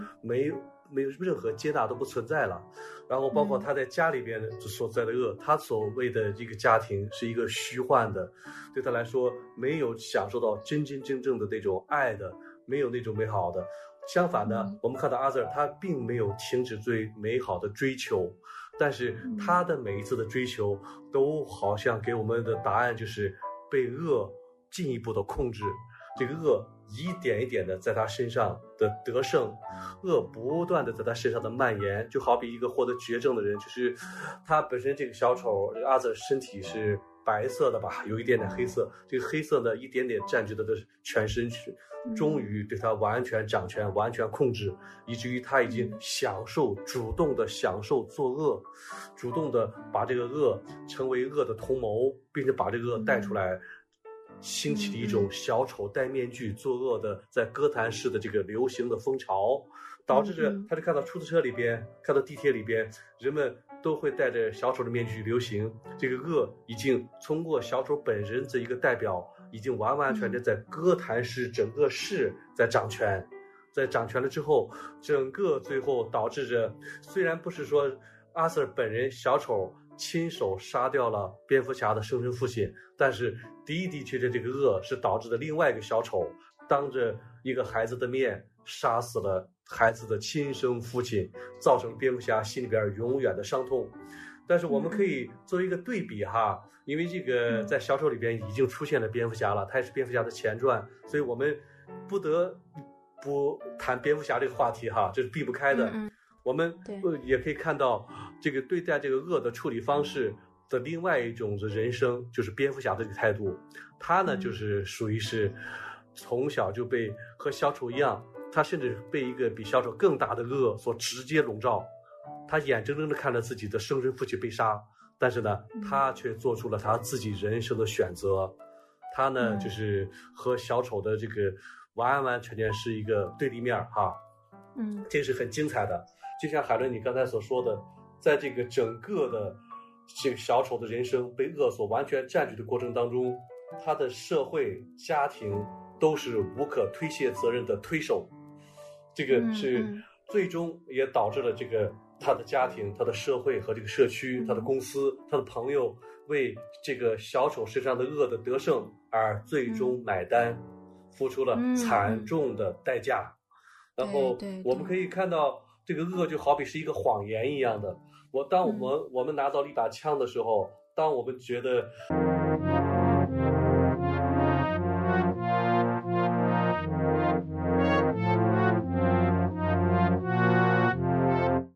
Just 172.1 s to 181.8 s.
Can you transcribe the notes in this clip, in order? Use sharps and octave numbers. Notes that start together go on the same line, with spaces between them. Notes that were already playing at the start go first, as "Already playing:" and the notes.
Already playing: F2 D#3
F#2 C#3 F3 D#4
A#3
F2 C3 D#3 C4
F2 C#3 F3 F4
D#4
F#2 F3
F#4
A#2 F3 F4
A#2 F3 F4
D#4
F2 D#3
F4
F2 D#3
C#5
A2 F3 A4
F#4
F#2 F3 C4
F#2 F3 D#4
F4
A#2 F3 F#4
F2 C3 F3
A4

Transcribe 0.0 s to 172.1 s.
没没有任何接纳都不存在了。然后包括他在家里边所在的恶，他所谓的这个家庭是一个虚幻的，对他来说没有享受到真真正正的那种爱的，没有那种美好的。相反的，我们看到阿瑟他并没有停止最美好的追求，但是他的每一次的追求都好像给我们的答案就是。被恶进一步的控制，这个恶一点一点的在他身上的得胜，恶不断的在他身上的蔓延，就好比一个获得绝症的人，就是他本身这个小丑阿泽身体是白色的吧，有一点点黑色，这个黑色呢一点点占据他的全身去，终于对他完全掌权，完全控制，以至于他已经享受主动的享受作恶，主动的把这个恶成为恶的同谋，并且把这个恶带出来。兴起的一种小丑戴面具作恶的，在哥谭市的这个流行的风潮，导致着他就看到出租车里边，看到地铁里边，人们都会戴着小丑的面具流行。这个恶已经通过小丑本人这一个代表，已经完完全全在哥谭市整个市在掌权，在掌权了之后，整个最后导致着，虽然不是说 阿 Sir 本人小丑。亲手杀掉了蝙蝠侠的生身父亲，但是的的确确，这个恶是导致的另外一个小丑当着一个孩子的面杀死了孩子的亲生父亲，造成蝙蝠侠心里边永远的伤痛。但是我们可以做一个对比哈，因为这个在小丑里边已经出现了蝙蝠侠了，他也是蝙蝠侠的前传，所以我们不得不谈蝙蝠侠这个话题哈，这是避不开的。我们呃也可以看到，这个对待这个恶的处理方式的另外一种的人生，就是蝙蝠侠的这个态度。他呢，就是属于是从小就被和小丑一样，他甚至被一个比小丑更大的恶所直接笼罩。他眼睁睁的看着自己的生身父亲被杀，但是呢，他却做出了他自己人生的选择。他呢，就是和小丑的这个完完全全是一个对立面哈。嗯，这是很精彩的。就像海伦你刚才所说的，在这个整个的这个小丑的人生被恶所完全占据的过程当中，他的社会家庭都是无可推卸责任的推手，这个是最终也导致了这个他的家庭、他的社会和这个社区、他的公司、他的朋友为这个小丑身上的恶的得胜而最终买单，付出了惨重的代价。然后我们可以看到。这个恶就好比是一个谎言一样的。我当我们我们拿到了一把枪的时候，当我们觉得